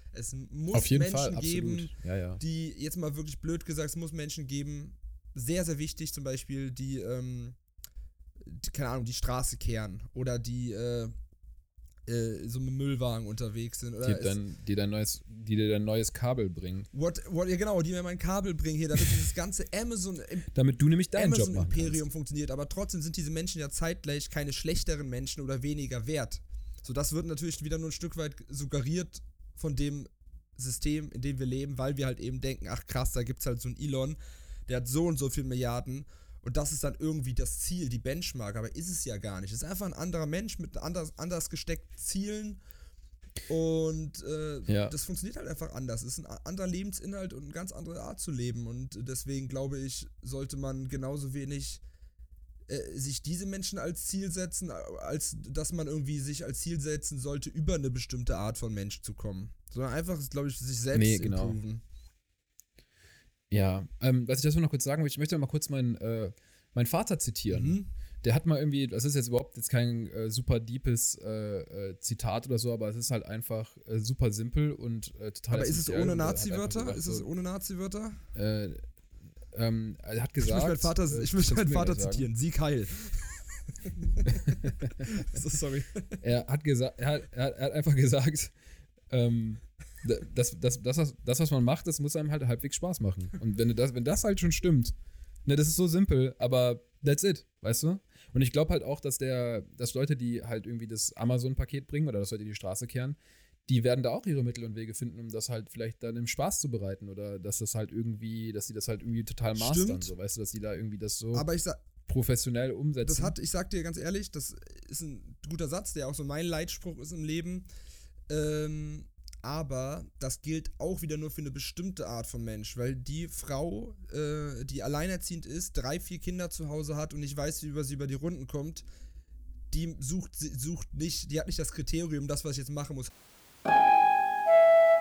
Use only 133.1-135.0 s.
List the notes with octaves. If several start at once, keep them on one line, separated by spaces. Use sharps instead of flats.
G5 G#5
E5